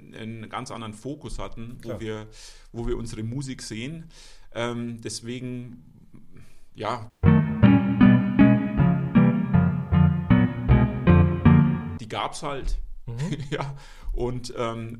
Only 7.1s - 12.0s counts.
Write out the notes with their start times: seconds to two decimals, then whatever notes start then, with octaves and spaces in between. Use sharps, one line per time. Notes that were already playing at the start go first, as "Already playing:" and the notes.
7.23 F#2 D#3 F#3 A3
7.63 A#2 G3 A#3 C#4
8.01 B2 G3 B3
8.39 B2 G#3 C#4
8.78 D2 C#3 F3
9.15 C3 E3 G3 A#3
9.54 F#2 C#3 F3
9.92 F2 D3 F3
10.30 A#2 F#3 B3
10.69 C2 B2 G#3
11.07 F2 D3 F3
11.45 F#2 D3 F3 A#3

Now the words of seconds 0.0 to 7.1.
einen ganz anderen Fokus hatten, wo, wir, wo wir unsere Musik sehen. Ähm, deswegen, ja,